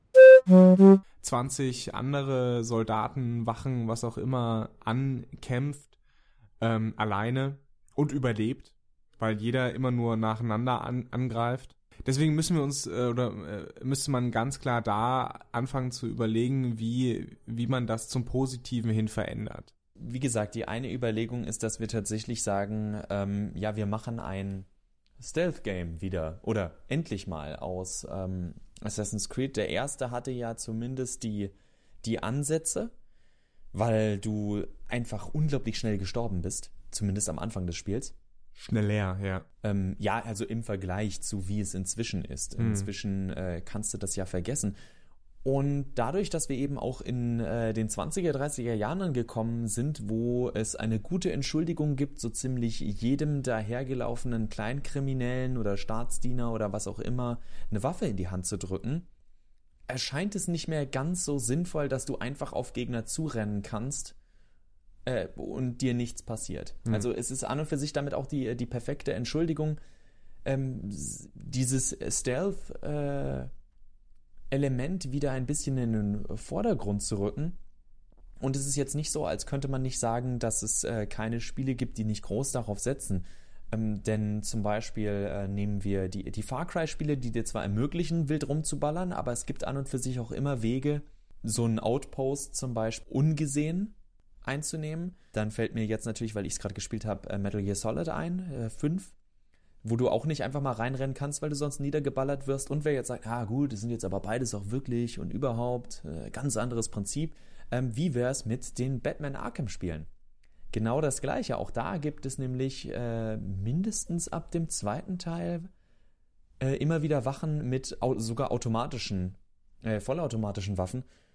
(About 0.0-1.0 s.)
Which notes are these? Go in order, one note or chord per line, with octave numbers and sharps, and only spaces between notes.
C5
F#3
G3